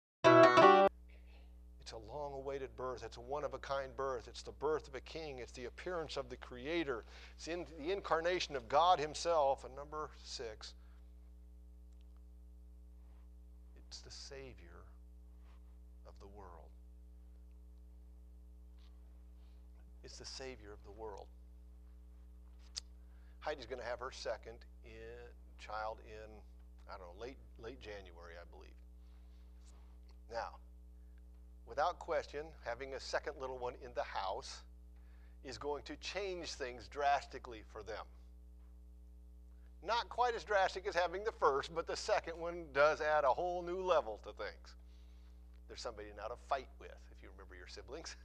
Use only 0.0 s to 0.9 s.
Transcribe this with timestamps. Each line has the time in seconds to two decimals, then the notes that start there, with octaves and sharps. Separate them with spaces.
0.24 B2 E4
0.43 F#4
0.57 E4
0.61 G3 D4 F#4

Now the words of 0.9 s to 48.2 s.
It's a long awaited birth. It's a one of a kind birth. It's the birth of a king. It's the appearance of the Creator. It's in the incarnation of God Himself. And number six, it's the Savior of the world. It's the Savior of the world. Heidi's going to have her second in, child in, I don't know, late, late January, I believe. Now, without question, having a second little one in the house is going to change things drastically for them. Not quite as drastic as having the first, but the second one does add a whole new level to things. There's somebody now to fight with, if you remember your siblings.